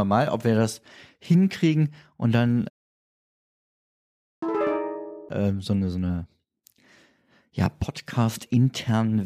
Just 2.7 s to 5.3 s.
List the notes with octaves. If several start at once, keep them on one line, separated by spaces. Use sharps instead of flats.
E4
A4
G#4
D5
D#4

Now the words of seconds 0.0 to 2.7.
mal, ob wir das hinkriegen und dann